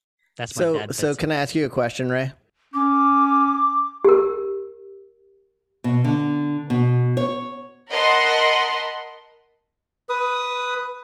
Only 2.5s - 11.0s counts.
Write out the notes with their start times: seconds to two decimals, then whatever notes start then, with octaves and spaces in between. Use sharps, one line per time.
2.74 C#4 D6
4.04 G4 A#4
5.84 B2
6.04 D3
6.70 B2
7.17 C#5
7.91 A#4 D#5 F#5 A5 B5 C6
10.09 B4 D#6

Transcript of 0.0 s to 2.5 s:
That's my So, dad. so can I ask you a question, Ray?